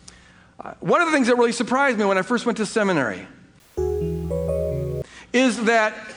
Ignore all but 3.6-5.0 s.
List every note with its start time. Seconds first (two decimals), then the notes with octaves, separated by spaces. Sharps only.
3.77 D#2 F#4 G#4
4.01 E3
4.24 D#2
4.30 B4 C#5
4.48 D#2 C#5 D#5
4.72 C#3